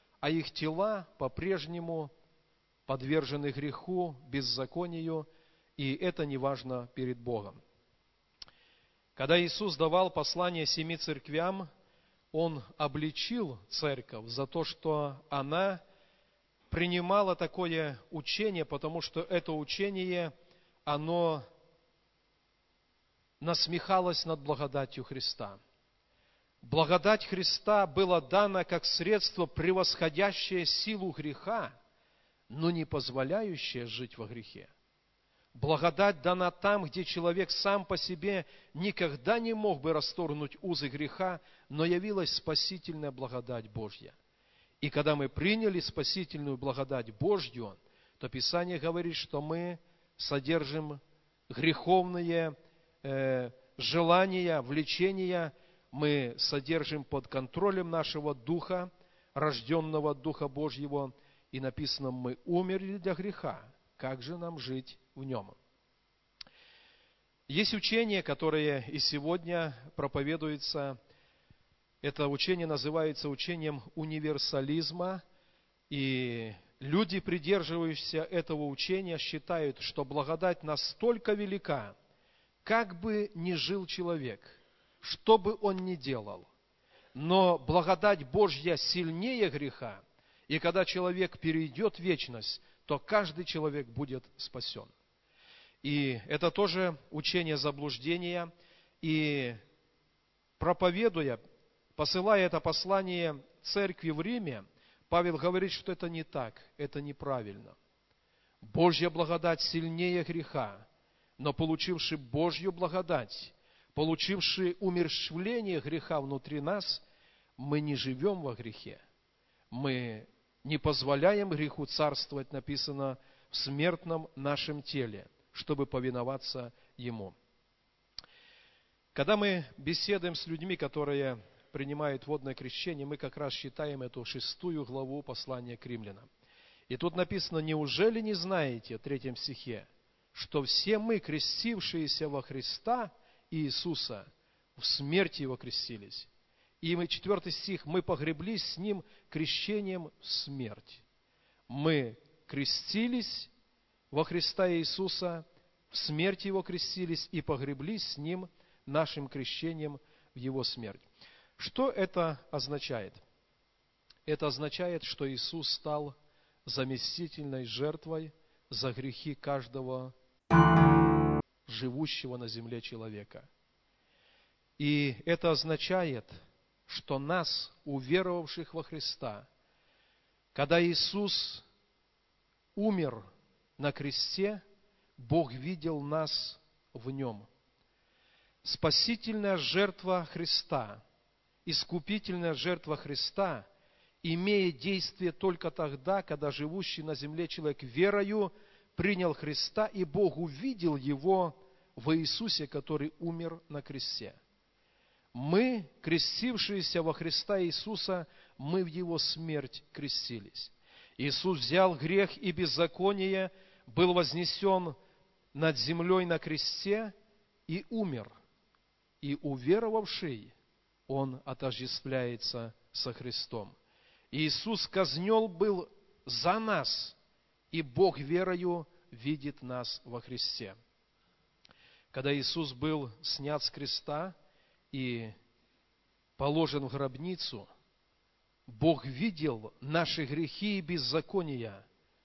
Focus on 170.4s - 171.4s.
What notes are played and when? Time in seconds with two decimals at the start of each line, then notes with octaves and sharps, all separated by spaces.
170.50 D2 E3 C6 F#6
170.76 D2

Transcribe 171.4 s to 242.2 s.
живущего на земле человека. И это означает, что нас, уверовавших во Христа, когда Иисус умер на кресте, Бог видел нас в Нем. Спасительная жертва Христа, искупительная жертва Христа имеет действие только тогда, когда живущий на земле человек верою принял Христа, и Бог увидел его в Иисусе, который умер на кресте. Мы, крестившиеся во Христа Иисуса, мы в Его смерть крестились. Иисус взял грех и беззаконие, был вознесен над землей на кресте и умер. И уверовавший, он отождествляется со Христом. Иисус казнел был за нас, и Бог верою видит нас во Христе. Когда Иисус был снят с креста и положен в гробницу, Бог видел наши грехи и беззакония,